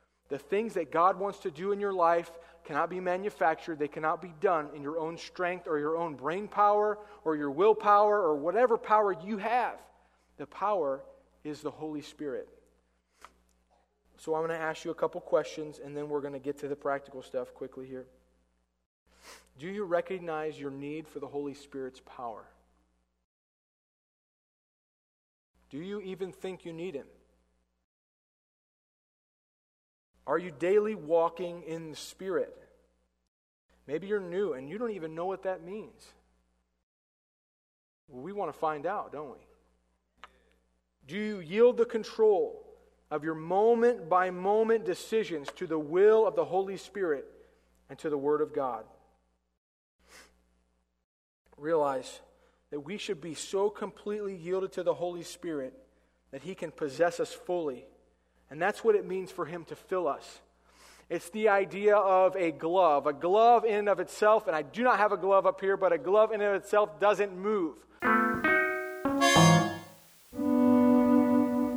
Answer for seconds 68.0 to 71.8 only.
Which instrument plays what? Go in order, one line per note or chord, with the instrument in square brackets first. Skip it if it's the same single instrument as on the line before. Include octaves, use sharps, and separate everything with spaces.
[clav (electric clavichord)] A3 B3 F4
D#4 F#4
[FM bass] C#4
[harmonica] F4 C#5
[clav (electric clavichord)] G#2 [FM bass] E3
[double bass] B3 D4